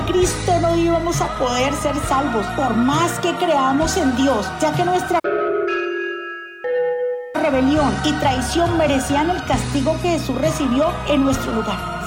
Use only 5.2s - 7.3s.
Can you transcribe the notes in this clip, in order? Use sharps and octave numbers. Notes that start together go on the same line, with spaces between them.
F4 G4 G#4
E6 G#6 D#7 F7
B4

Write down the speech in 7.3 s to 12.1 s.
rebelión y traición merecían el castigo que Jesús recibió en nuestro lugar